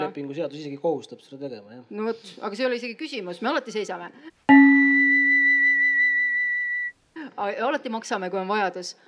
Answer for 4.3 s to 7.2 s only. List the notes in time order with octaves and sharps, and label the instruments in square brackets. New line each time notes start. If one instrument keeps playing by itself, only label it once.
[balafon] C#4 [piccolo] B6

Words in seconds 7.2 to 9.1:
alati maksame, kui on vajadus.